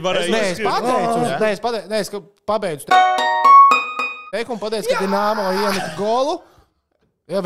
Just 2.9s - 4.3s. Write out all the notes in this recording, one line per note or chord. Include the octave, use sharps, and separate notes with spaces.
F#4 D#5 F#5
A#5
C#6
D#6
D#6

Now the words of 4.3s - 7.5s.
teikumu, pateicu, ka Dienāmo iemet golu. Jā,